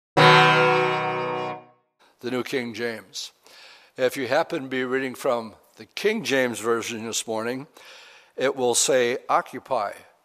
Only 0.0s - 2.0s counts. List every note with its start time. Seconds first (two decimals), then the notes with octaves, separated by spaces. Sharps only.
0.17 B2 D#3 F#3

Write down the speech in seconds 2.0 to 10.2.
the New King James. If you happen to be reading from the King James Version this morning, it will say, Occupy